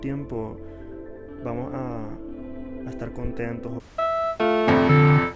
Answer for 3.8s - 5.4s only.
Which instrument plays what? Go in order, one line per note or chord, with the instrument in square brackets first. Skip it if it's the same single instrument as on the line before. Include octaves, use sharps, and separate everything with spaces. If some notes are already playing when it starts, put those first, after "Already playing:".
[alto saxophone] E5
[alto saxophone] A3 [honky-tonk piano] F4
[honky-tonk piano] A#1 F2 C3
[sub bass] D3 [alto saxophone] A4